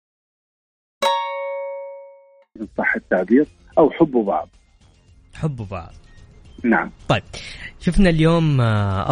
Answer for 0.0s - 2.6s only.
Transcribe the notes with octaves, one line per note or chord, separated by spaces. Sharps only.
C#5 A#5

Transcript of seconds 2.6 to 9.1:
إن صح التعبير أو حبوا بعض. حبوا بعض. نعم. طيب شفنا اليوم آه،